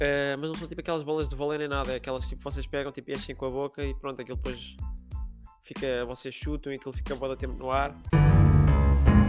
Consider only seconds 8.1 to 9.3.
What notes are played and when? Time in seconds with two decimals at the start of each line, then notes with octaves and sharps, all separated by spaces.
8.13 G1 D3 E3
8.28 F#1 D2
8.67 C#2
9.06 E1 A#1 F2 G#3